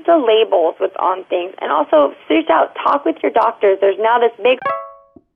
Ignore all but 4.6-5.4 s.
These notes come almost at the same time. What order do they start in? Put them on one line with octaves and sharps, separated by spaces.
G5 C#5 E5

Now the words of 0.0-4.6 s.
the labels what's on things. And also search out talk with your doctors. There's now this big